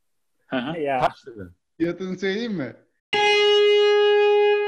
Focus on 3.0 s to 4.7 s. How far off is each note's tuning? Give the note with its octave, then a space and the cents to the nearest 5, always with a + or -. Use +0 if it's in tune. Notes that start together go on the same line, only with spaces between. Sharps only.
G#4 -5